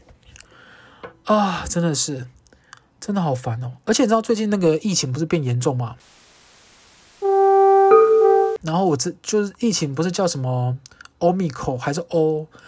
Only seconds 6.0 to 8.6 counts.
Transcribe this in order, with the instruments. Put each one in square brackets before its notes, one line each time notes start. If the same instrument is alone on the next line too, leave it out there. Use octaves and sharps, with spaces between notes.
[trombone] G4
[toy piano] A4
[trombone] G4